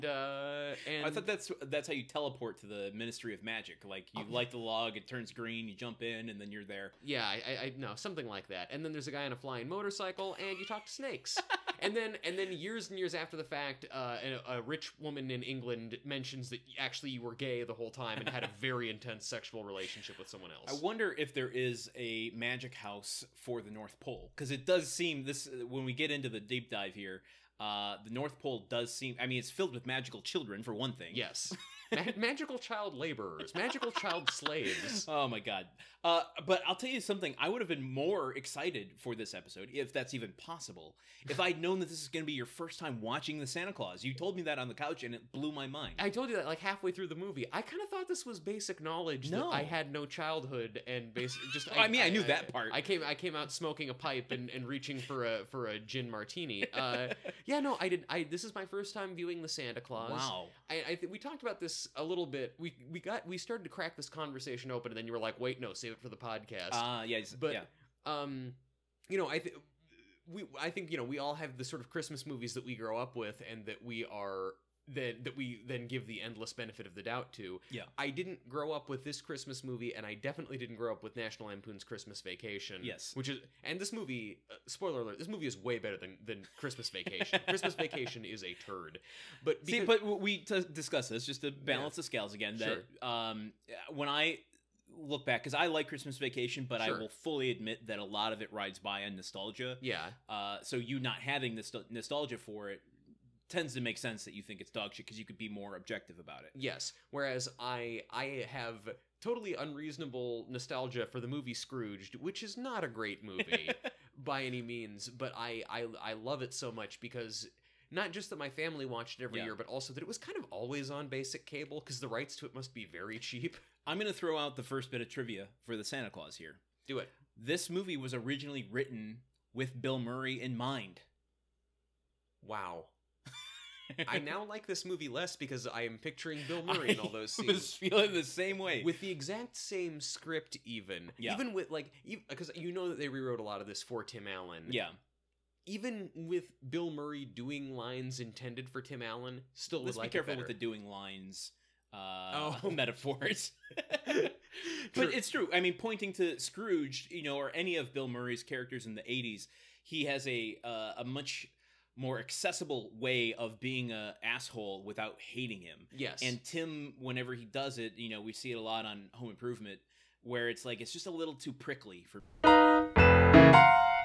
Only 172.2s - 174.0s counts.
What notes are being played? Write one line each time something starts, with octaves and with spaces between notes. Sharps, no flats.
D#4 B4 F5 A#5
F1 F2 B4 E7
C#3 E3 A#3 E4
F5 F#5 A#5 C6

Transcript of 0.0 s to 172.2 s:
uh, and I thought that's that's how you teleport to the Ministry of Magic. Like you Oh. light the log, it turns green, you jump in, and then you're there. Yeah, I, I, I no, something like that. And then there's a guy on a flying motorcycle, and you talk to snakes. and then, and then years and years after the fact, uh, a, a rich woman in England mentions that actually you were gay the whole time and had a very intense sexual relationship with someone else. I wonder if there is a magic house for the North Pole because it does seem this when we get into the deep dive here. Uh, the North Pole does seem. I mean, it's filled with magical children for one thing. yes, Ma- magical child laborers, magical child slaves. Oh my god. Uh, but I'll tell you something. I would have been more excited for this episode, if that's even possible, if I'd known that this is going to be your first time watching the Santa Clause. You told me that on the couch, and it blew my mind. I told you that like halfway through the movie. I kind of thought this was basic knowledge No. that I had no childhood and basic just. I mean, I knew that part. I came I came out smoking a pipe and, and reaching for a for a gin martini. Uh, yeah, no, I did. I this is my first time viewing the Santa Clause. wow. I, I think we talked about this a little bit. We we got we started to crack this conversation open, and then you were like, "Wait, no, save it for the podcast." Uh, yeah, but yeah. um you know i think we i think you know we all have the sort of christmas movies that we grow up with and that we are that that we then give the endless benefit of the doubt to Yeah. i didn't grow up with this christmas movie and i definitely didn't grow up with national lampoon's christmas vacation Yes. which is and this movie uh, spoiler alert this movie is way better than than christmas vacation christmas vacation is a turd but See, but we t- discuss this just to balance the scales again. That um, when I look back, because I like Christmas Vacation, but I will fully admit that a lot of it rides by on nostalgia. yeah Uh, so you not having this nostalgia for it tends to make sense that you think it's dog shit because you could be more objective about it. Yes. Whereas I I have totally unreasonable nostalgia for the movie Scrooged, which is not a great movie by any means, but I I I love it so much because not just that my family watched it every Yeah. year, but also that it was kind of always on basic cable because the rights to it must be very cheap. I'm going to throw out the first bit of trivia for the Santa Clause here. Do it. This movie was originally written with Bill Murray in mind. Wow. I now like this movie less because I am picturing Bill Murray in all those scenes. I was feeling the same way. with the exact same script even Yeah. even with like because you know that they rewrote a lot of this for tim allen yeah, even with bill murray doing lines intended for tim allen still let's like be careful it with the doing lines uh, Oh. metaphors. But it's true. I mean, pointing to Scrooge, you know, or any of Bill Murray's characters in the '80s, he has a uh, a much more accessible way of being a asshole without hating him. yes And Tim, whenever he does it, you know, we see it a lot on Home Improvement, where it's like it's just a little too prickly for